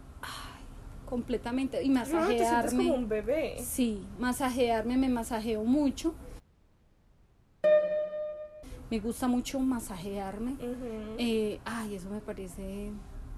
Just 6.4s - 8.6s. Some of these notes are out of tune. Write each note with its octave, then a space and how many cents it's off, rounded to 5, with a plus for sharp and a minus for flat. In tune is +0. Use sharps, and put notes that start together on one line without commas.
D#5 -45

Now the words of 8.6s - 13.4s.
Me gusta mucho masajearme. Eh, ay, eso me parece.